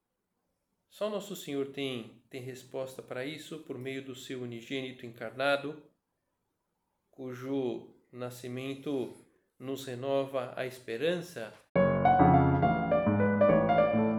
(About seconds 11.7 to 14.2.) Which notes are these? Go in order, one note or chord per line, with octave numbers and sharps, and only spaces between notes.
F#1 C#5
F#5
F2 C#3
F5
A1 F5
D5
G#2
B4
D5
A1 C#5
F5
D5
A2
A4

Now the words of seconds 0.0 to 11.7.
só Nosso Senhor tem, tem resposta para isso por meio do seu unigênito encarnado, cujo nascimento nos renova a esperança,